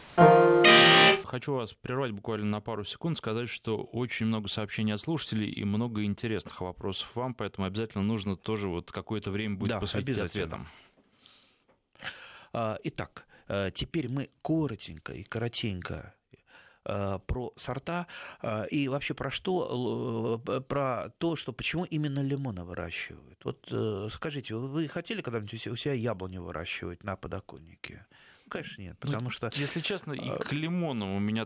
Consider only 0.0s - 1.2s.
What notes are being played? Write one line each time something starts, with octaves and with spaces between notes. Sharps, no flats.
D#3 F3
G4 D#5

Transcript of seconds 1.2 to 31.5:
хочу вас прервать буквально на пару секунд, сказать, что очень много сообщений от слушателей и много интересных вопросов вам, поэтому обязательно нужно тоже вот какое-то время будет да, посвятить ответам. А, итак, э, теперь мы коротенько и коротенько э, про сорта э, и вообще про что, про то, что почему именно лимоны выращивают. Вот скажите, вы хотели когда-нибудь у себя яблоню выращивать на подоконнике? Конечно, нет, потому ну, что... Если честно, и к лимонам у меня